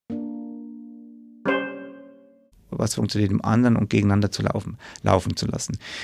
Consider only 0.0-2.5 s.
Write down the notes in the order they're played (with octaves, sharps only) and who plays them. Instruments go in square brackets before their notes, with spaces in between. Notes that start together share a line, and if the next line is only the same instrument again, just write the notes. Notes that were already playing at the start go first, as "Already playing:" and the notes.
[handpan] A#3 D4
[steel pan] G3 C#4 C5 [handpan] C#5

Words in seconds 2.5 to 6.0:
was funktioniert im anderen und gegeneinander zu laufen, laufen zu lassen.